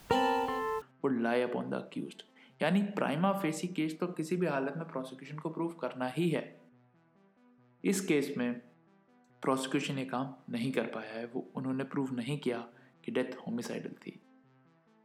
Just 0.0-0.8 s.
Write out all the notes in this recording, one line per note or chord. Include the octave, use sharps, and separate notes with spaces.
B3 C4 A#4 A5 B5
A4 C6